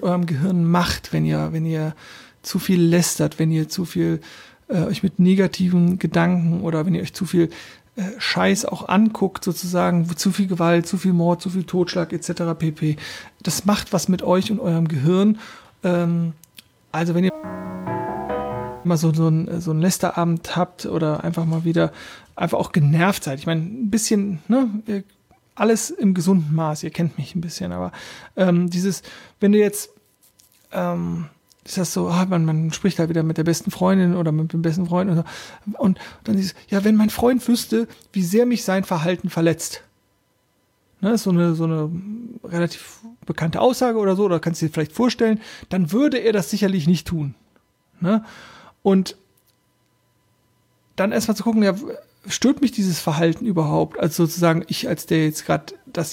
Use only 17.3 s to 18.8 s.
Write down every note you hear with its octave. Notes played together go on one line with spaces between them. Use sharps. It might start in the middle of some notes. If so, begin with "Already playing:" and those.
Already playing: D#4
F#2
F#2
B2 E4
C#2
C#2 B4 D#5
B2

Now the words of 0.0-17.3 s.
eurem Gehirn macht, wenn ihr, wenn ihr zu viel lästert, wenn ihr zu viel äh, euch mit negativen Gedanken oder wenn ihr euch zu viel äh, Scheiß auch anguckt, sozusagen, zu viel Gewalt, zu viel Mord, zu viel Totschlag etc. pp. Das macht was mit euch und eurem Gehirn. Ähm, also wenn ihr